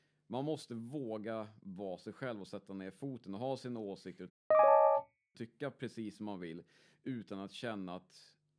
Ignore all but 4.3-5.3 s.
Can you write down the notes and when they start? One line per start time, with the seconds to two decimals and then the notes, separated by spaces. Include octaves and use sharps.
4.50 D#5
4.55 D6
4.59 G#5
4.64 C#5
4.68 A5